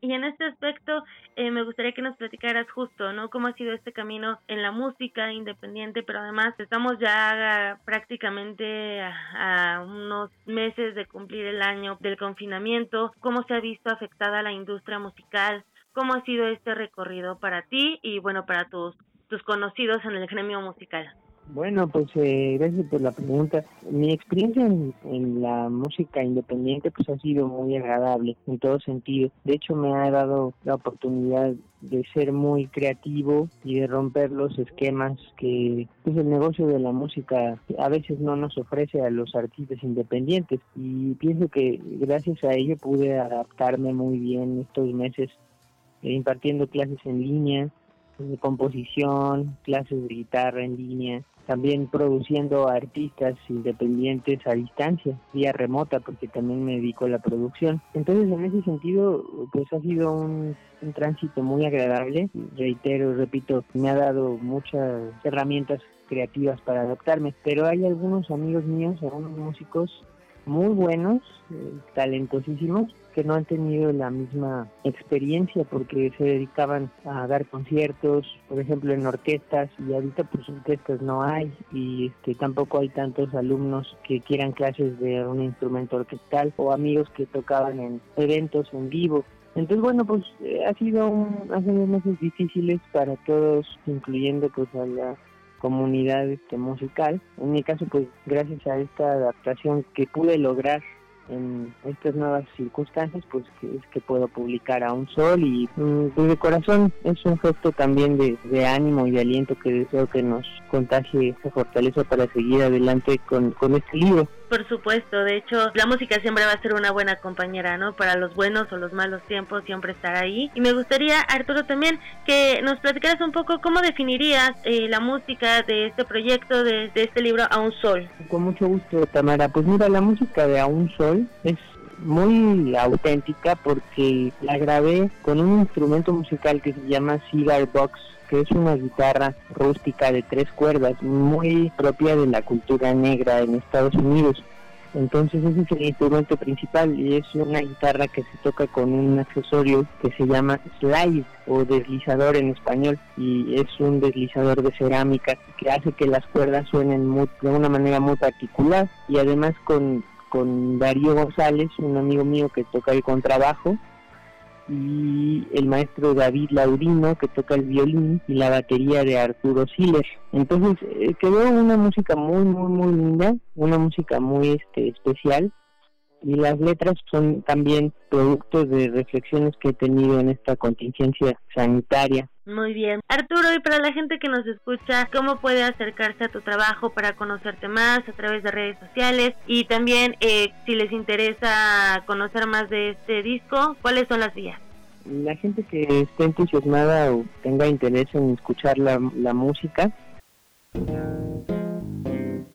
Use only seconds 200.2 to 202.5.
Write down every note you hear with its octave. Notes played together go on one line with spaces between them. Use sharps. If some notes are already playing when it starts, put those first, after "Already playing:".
B1 F2 A#2
A1 F2 A#2 D#3
F3 G#3
G#1
E2 G2 C3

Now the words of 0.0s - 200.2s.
Y en este aspecto eh, me gustaría que nos platicaras justo, ¿no? ¿Cómo ha sido este camino en la música independiente? Pero además estamos ya prácticamente a, a unos meses de cumplir el año del confinamiento. ¿Cómo se ha visto afectada la industria musical? ¿Cómo ha sido este recorrido para ti y bueno, para tus tus conocidos en el gremio musical? Bueno, pues eh, gracias por la pregunta. Mi experiencia en, la música independiente pues ha sido muy agradable en todo sentido. De hecho me ha dado la oportunidad de ser muy creativo y de romper los esquemas que pues, el negocio de la música a veces no nos ofrece a los artistas independientes y pienso que gracias a ello pude adaptarme muy bien estos meses eh, impartiendo clases en línea de composición, clases de guitarra en línea, también produciendo artistas independientes a distancia, vía remota, porque también me dedico a la producción. Entonces, en ese sentido, pues ha sido un, un tránsito muy agradable. Reitero, repito, me ha dado muchas herramientas creativas para adaptarme, pero hay algunos amigos míos, algunos músicos muy buenos, eh, talentosísimos, que no han tenido la misma experiencia porque se dedicaban a dar conciertos, por ejemplo en orquestas y ahorita pues orquestas no hay y este tampoco hay tantos alumnos que quieran clases de un instrumento orquestal o amigos que tocaban en eventos en vivo. Entonces bueno pues ha sido un, ha sido meses difíciles para todos, incluyendo pues a la comunidad este, musical. En mi caso, pues gracias a esta adaptación que pude lograr en estas nuevas circunstancias, pues que es que puedo publicar a un sol y mm, pues, de corazón es un gesto también de, de, ánimo y de aliento que deseo que nos contagie esa fortaleza para seguir adelante con, con este libro. Por supuesto, de hecho, la música siempre va a ser una buena compañera, ¿no? Para los buenos o los malos tiempos, siempre estará ahí. Y me gustaría, Arturo, también que nos platicaras un poco cómo definirías eh, la música de este proyecto, de, de este libro A un Sol. Con mucho gusto, Tamara. Pues mira, la música de A un Sol es muy auténtica porque la grabé con un instrumento musical que se llama Cigar Box que es una guitarra rústica de tres cuerdas, muy propia de la cultura negra en Estados Unidos. Entonces ese es el instrumento principal y es una guitarra que se toca con un accesorio que se llama slide o deslizador en español y es un deslizador de cerámica que hace que las cuerdas suenen de una manera muy particular y además con, con Darío González, un amigo mío que toca el contrabajo, y el maestro David Laurino que toca el violín y la batería de Arturo Siller. Entonces eh, quedó una música muy muy muy linda, una música muy este especial y las letras son también productos de reflexiones que he tenido en esta contingencia sanitaria. Muy bien. Arturo, y para la gente que nos escucha, ¿cómo puede acercarse a tu trabajo para conocerte más a través de redes sociales? Y también, eh, si les interesa conocer más de este disco, ¿cuáles son las vías? La gente que esté entusiasmada o tenga interés en escuchar la, la música,